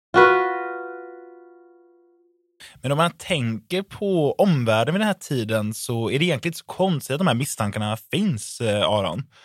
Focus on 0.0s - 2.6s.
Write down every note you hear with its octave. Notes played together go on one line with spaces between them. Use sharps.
F4 F#4 B4